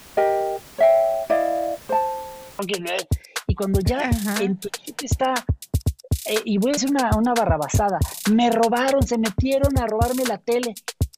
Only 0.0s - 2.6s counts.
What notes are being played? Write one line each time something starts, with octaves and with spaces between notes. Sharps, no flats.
G4 A#4 D#5
C#5 E5 G5
E4 D5 D#5 F5
C5 A5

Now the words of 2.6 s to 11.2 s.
que y cuando ya en tu está, eh, y voy a decir una, una barrabasada, me robaron, se metieron a robarme la tele.